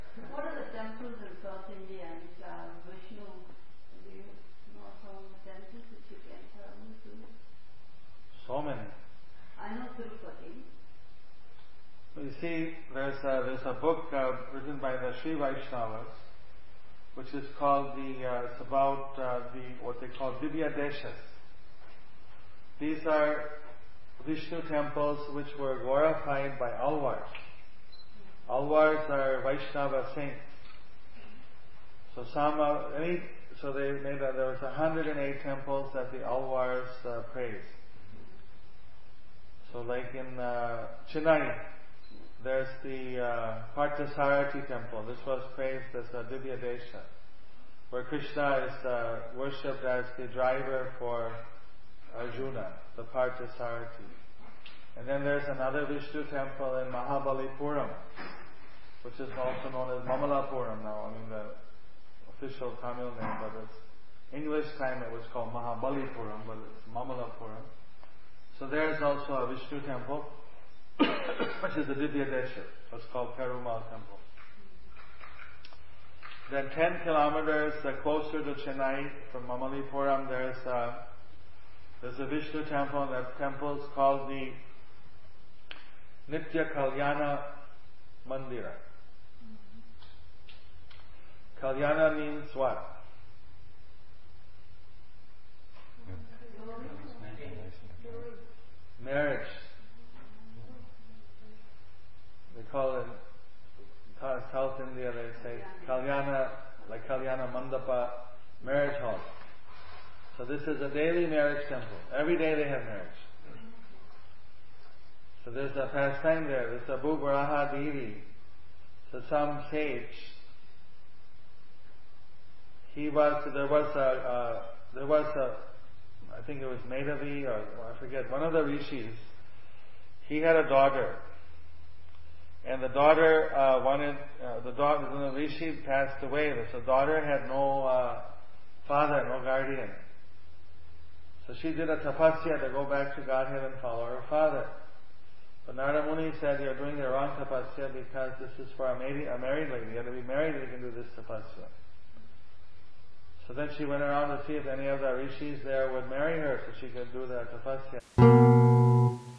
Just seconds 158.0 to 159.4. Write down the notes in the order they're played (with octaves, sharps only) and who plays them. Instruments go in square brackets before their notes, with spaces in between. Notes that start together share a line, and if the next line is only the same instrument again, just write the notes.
[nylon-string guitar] B2 A#3